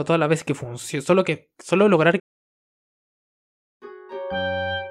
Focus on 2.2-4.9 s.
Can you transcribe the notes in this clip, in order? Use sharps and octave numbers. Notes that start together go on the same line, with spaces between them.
F#4 G#4
G4 C#5 A#5
F#2 G5 G6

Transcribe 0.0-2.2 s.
a toda la vez que funcione. Solo, que, solo lograr